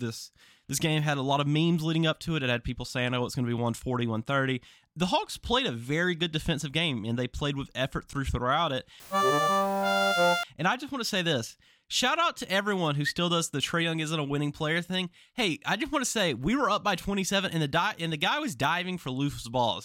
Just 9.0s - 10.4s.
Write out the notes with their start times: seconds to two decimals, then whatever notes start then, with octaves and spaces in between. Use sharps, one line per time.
9.13 G3 D5
9.22 C3
9.30 D3
9.39 D#3
9.48 G3
9.82 F5
10.17 F3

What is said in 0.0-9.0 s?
This this game had a lot of memes leading up to it. It had people saying, "Oh, it's going to be 140, 130." The Hawks played a very good defensive game, and they played with effort through throughout it.